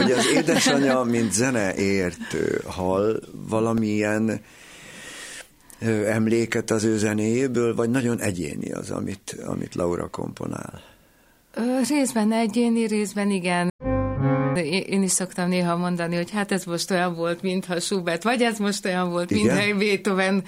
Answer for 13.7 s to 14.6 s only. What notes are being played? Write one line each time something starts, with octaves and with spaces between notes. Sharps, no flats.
G1 C4
C#3 C4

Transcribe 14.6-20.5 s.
Én is szoktam néha mondani, hogy hát ez most olyan volt, mintha Schubert, vagy ez most olyan volt, mintha Beethoven.